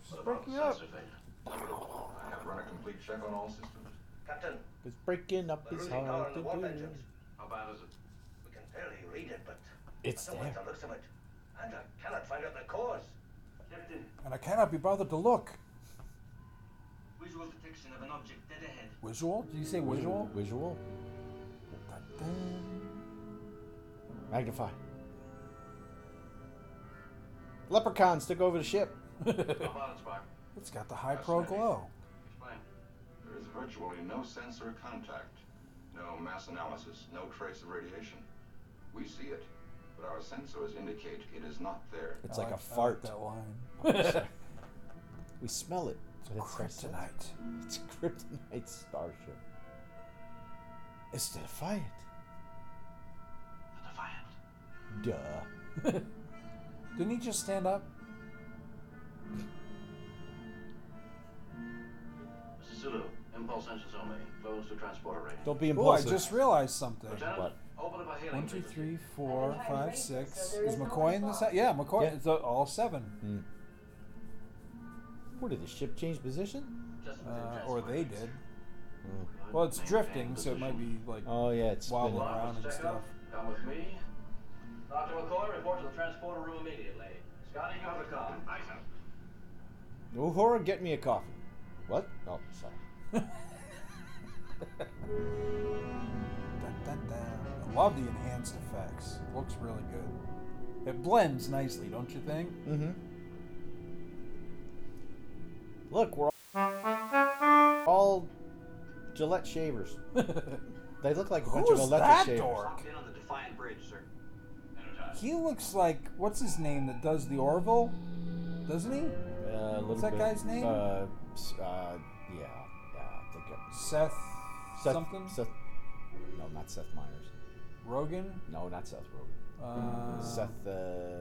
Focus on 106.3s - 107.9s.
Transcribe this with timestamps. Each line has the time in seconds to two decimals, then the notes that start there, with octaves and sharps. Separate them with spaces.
106.55 G3
106.84 A3
107.12 C#4
107.41 D4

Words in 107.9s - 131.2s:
all Gillette shavers. They look like a bunch Who's of electric that shavers. dork? Locked in on the Defiant Bridge, sir. He looks like what's his name that does the Orville, doesn't he? Uh, a little What's that bit. guy's name? Uh, uh, yeah, yeah. I think Okay. Seth, Seth, something? Seth. No, not Seth Meyers. Rogen? No, not Seth Rogen. Uh, Seth uh,